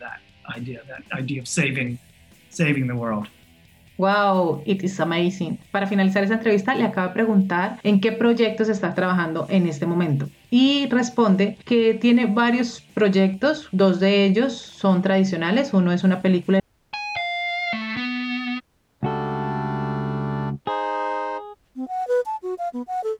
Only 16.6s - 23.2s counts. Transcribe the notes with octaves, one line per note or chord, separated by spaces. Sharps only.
G#5
F5
A3
B3
C#2 G3 A3 D4 F#4 A4
D#4 G#4 C5
C4
F#5
B4
A5
F#4
F5
B3
F#5
A4